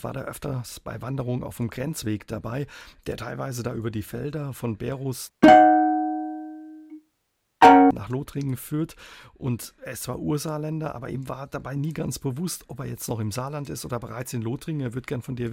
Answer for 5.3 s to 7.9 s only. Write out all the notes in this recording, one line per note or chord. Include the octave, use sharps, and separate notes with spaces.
D#4 F#5
C#4 A#4 F#5 G5 A#5